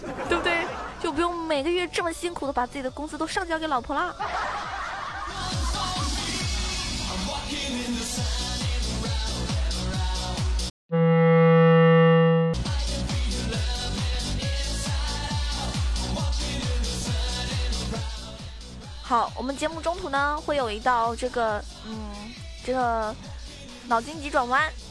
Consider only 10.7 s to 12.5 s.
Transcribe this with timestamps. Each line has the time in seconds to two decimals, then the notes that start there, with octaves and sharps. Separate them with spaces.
10.92 E3